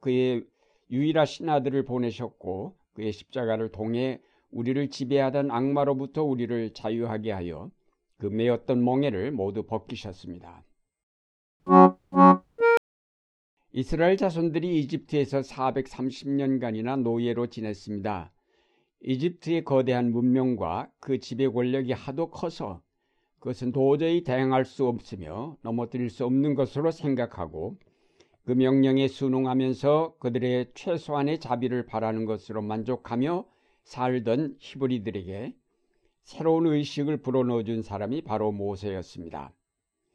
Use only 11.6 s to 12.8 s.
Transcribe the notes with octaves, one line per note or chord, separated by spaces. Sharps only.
F#3 C#4 F#4
F#3 C#4 F#4
A#4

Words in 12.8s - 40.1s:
이스라엘 자손들이 이집트에서 430년간이나 노예로 지냈습니다. 이집트의 거대한 문명과 그 지배 권력이 하도 커서 그것은 도저히 대항할 수 없으며 넘어뜨릴 수 없는 것으로 생각하고 그 명령에 순응하면서 그들의 최소한의 자비를 바라는 것으로 만족하며 살던 히브리들에게 새로운 의식을 불어넣어준 사람이 바로 모세였습니다.